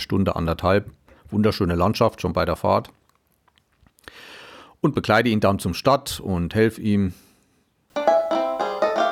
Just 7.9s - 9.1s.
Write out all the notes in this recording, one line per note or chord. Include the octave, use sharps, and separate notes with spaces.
D4
E5 G#5
C4 D#4 E4
G3 G#4 C5
A4 D#5
A3 G4 F5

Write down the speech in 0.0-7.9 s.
Stunde, anderthalb wunderschöne Landschaft schon bei der Fahrt. Und begleite ihn dann zum Start und helfe ihm